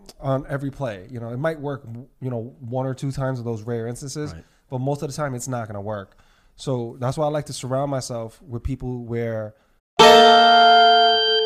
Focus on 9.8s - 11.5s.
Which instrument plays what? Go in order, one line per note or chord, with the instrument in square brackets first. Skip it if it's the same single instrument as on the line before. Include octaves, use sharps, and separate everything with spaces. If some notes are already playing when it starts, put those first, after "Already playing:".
[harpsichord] A#3 D#5 [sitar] A4 [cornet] F5 [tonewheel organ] G6